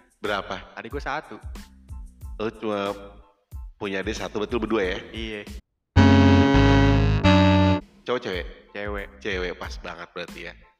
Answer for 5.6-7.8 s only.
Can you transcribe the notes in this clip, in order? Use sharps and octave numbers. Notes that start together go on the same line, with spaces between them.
F#2 C#3 A3 C4
G#1
F#2 D4